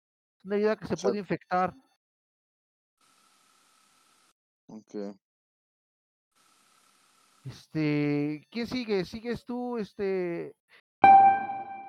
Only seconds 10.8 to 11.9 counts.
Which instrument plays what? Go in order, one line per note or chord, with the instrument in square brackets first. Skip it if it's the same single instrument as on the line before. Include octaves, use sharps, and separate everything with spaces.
[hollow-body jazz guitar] G5